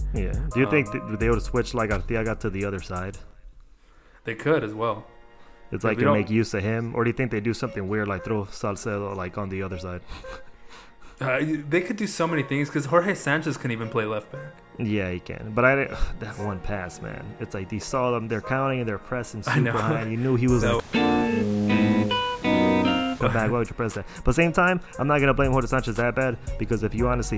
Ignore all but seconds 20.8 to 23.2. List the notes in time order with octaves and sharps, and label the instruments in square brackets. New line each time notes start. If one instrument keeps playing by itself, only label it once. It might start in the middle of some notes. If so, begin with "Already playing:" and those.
[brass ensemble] F2 D3 [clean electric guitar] A#3 A4
[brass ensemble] G#2
[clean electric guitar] A2 B3
B4
[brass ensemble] F#2 A#2 D#4 [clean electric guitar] B3
[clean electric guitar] C4 F5